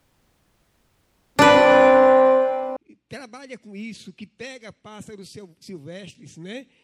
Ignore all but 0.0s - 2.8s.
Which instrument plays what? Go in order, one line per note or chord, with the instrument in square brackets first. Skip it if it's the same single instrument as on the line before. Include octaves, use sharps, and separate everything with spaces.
[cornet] C4 [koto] D4 B4